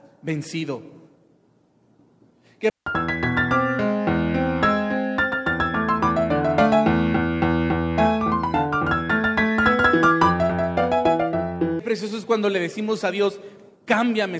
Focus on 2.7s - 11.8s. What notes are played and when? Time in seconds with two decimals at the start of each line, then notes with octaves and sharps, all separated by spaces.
2.86 F6
2.95 E2 E6 G#6
3.08 G#6 B6
3.23 B2 G#6 B6
3.37 F6 A6
3.51 C4 D6 F6
3.79 G#3
4.07 E2
4.34 C4
4.63 G#3 E6 G#6
4.90 C4
5.18 C4 F6 A6
5.32 F6 A6
5.46 E2 F6 A6
5.60 E6 G#6
5.74 A3 D6 F6
5.89 C6 E6
6.02 E2 B5 D6
6.16 E5
6.30 D3 D5
6.44 E5
6.58 A3 D5 F5
6.72 E5 G#5
6.86 E2
7.14 E2
7.42 E2
7.70 E2
7.98 A3 E5 G#5
8.21 D6
8.26 E2
8.32 C6
8.43 B5
8.54 D3 F5 A5
8.72 D6 F6
8.82 E2
8.87 F6
8.91 E6 G#6
9.09 A3 F6 A6
9.24 F6 A6
9.37 A3 G#6 B6
9.58 F6
9.66 B3 E6 G#6
9.79 F6
9.84 E6 G#6
9.93 E3
10.03 D6 F6
10.21 F2 B5 D6
10.40 E5
10.49 F2
10.59 E5
10.77 B3 D5 F5
10.92 E5 G#5
11.05 E3 E5 G#5
11.19 D5 F5
11.33 F2 E5
11.61 E3